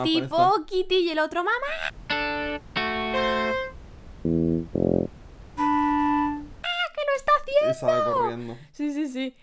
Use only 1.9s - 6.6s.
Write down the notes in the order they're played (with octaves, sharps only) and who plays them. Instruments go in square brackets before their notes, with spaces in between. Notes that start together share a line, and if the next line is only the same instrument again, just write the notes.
[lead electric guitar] D4 A4
A3 F#4
[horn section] C5
[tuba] E2
F1
[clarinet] D4 [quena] B5